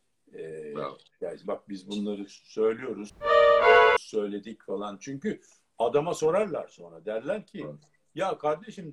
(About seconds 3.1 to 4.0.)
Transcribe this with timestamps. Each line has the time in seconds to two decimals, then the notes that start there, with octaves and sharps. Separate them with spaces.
3.23 A#4 D5 D#5
3.60 A4 B4 C#5 F5